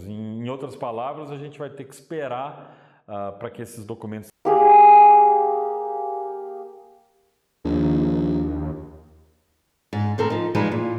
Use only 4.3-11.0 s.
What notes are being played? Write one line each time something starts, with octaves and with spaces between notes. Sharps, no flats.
A#3 G4 G#4
A#1 D#2
G#2
A2 C4 A4 A#4
F3 D#4
E3 F3 G3 G#3 D#4
A#2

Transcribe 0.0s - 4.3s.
Em, em, outras palavras, a gente vai ter que esperar ah, para que esses documentos